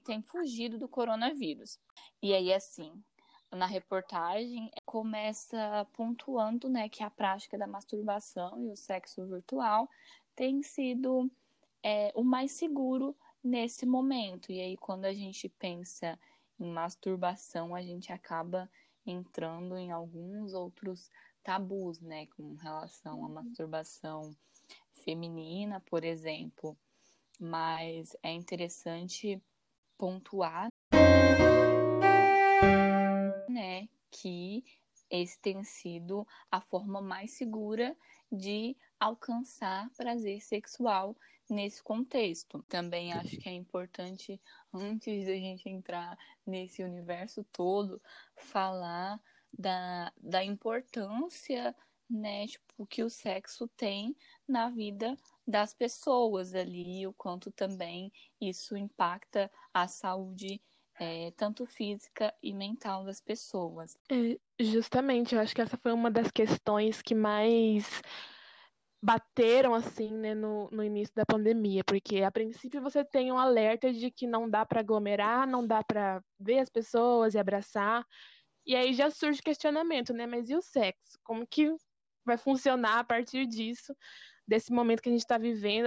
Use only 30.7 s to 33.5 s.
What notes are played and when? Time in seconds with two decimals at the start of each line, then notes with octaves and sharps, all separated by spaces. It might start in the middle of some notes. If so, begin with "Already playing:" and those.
30.92 F2 C#4 D#4 C5
31.38 A#2 D#4 F#4
32.01 G4
32.62 G3